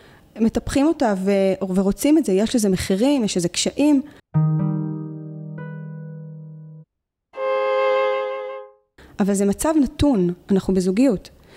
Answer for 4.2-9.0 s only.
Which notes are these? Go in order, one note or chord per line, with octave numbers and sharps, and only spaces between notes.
D#3
G3
B4
G#4 C5